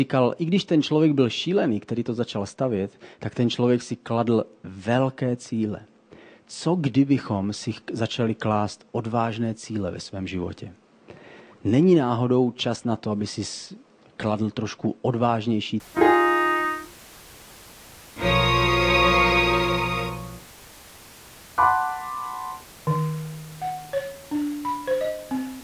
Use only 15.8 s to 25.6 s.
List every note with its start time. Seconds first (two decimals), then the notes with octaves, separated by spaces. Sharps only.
15.97 D#4 F4 G#4
18.18 B1 F3 A#4 C#5 D#6
21.58 F#5 A5 B5 C6 D6 F#6
22.87 D#3
23.62 F#5
23.93 C#5
24.31 D4
24.65 B5
24.88 C5
25.01 D#5
25.31 C4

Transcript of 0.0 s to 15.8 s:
říkal, i když ten člověk byl šílený, který to začal stavět, tak ten člověk si kladl velké cíle. Co kdybychom si začali klást odvážné cíle ve svém životě? Není náhodou čas na to, aby si kladl trošku odvážnější